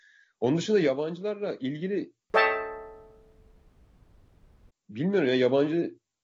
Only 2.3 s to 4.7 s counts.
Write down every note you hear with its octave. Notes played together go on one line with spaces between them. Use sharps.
A4 C#5 D#5 E5 G5 A5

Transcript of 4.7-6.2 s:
bilmiyorum ya yabancı